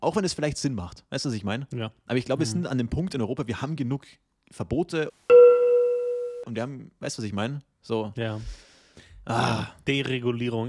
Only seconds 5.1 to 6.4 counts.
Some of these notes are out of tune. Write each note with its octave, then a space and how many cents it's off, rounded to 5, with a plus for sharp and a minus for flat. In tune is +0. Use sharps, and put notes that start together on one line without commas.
B4 -25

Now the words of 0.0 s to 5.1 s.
Auch wenn es vielleicht Sinn macht. Weißt du, was ich meine? Ja. Aber ich glaube, wir mhm. sind an dem Punkt in Europa, wir haben genug Verbote